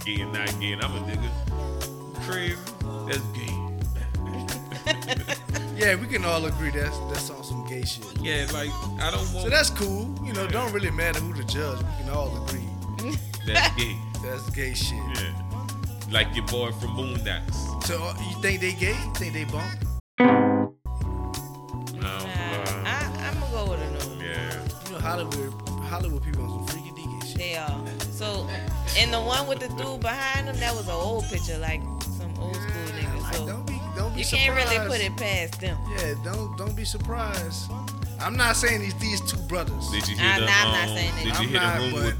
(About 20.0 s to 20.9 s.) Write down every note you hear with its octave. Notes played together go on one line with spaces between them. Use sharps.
G#2 C3 B3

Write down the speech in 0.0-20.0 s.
gay and not gay, and I'm a nigga. Crazy. That's gay. Yeah, we can all agree that's that's on some gay shit. Yeah, like I don't want. So that's cool. You know, don't really matter who the judge. We can all agree that's gay. that's gay shit. Yeah. Like your boy from Boondocks. So uh, you think they gay? You think they bump?